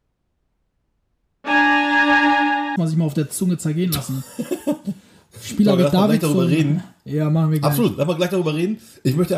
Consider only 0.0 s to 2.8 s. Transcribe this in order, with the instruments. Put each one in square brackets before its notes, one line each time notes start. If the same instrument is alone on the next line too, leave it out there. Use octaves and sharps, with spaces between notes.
[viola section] D4 G#5 A#5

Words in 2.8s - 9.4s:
man sich mal auf der Zunge zergehen lassen. Spieler gleich David darüber reden. Ja, machen wir gleich. Absolut, lass mal gleich darüber reden. Ich möchte